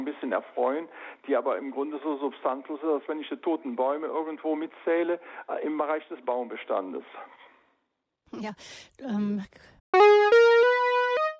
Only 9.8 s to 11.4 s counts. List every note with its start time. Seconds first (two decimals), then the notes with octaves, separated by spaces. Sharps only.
9.94 F#4
10.00 G#4
10.32 A#4
10.63 B4
11.17 D#5